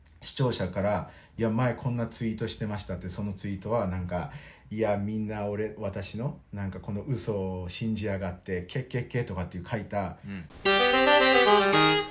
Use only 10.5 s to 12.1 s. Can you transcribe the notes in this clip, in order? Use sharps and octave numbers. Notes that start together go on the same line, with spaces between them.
G3 G4
B3
C4
D4
C4
B3
G#3
G3
D#3 G#4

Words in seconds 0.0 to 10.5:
視聴者から「いや前こんなツイートしてました」ってそのツイートはなんか「いやみんな俺私のなんかこの嘘を信じやがってけっけっけ」とかっていう書いた、うん。